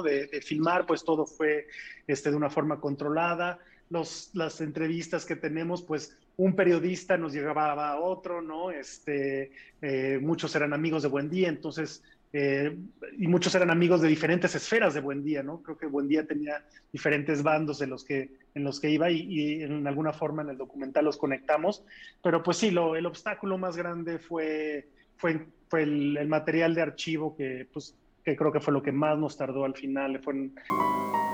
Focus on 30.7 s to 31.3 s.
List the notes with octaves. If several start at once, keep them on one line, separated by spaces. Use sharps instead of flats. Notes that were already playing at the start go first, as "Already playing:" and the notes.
Already playing: G#2 D#3 F#3 C6 C#6
B5
A#5